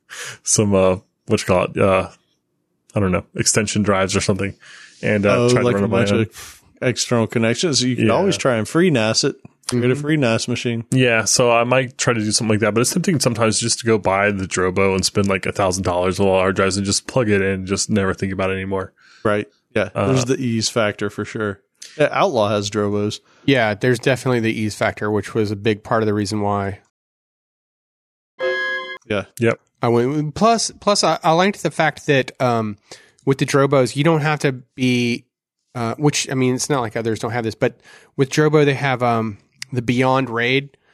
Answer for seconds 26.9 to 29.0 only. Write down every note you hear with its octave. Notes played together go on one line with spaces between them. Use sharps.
F#4 C5 C6 G#6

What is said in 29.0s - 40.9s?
Yeah. Yep. I went. Plus, plus, I, I liked the fact that um, with the Drobos, you don't have to be, uh, which I mean, it's not like others don't have this, but with Drobo, they have um, the Beyond RAID.